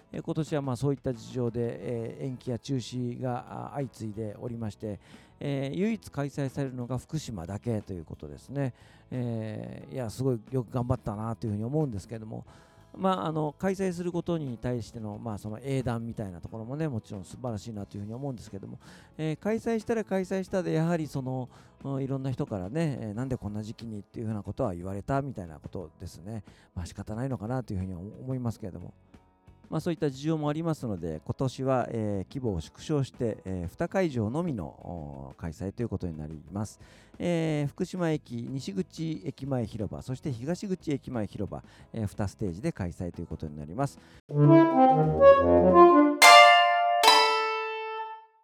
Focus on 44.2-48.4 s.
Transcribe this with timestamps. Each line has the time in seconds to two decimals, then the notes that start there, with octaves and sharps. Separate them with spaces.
44.31 D3
44.46 E4
44.73 C4
44.92 D#3
45.05 D#2
45.20 C#5
45.33 F2
45.59 F#3
45.72 F4
45.91 D4
46.22 D5 F5 A5 C6
47.03 A4 B5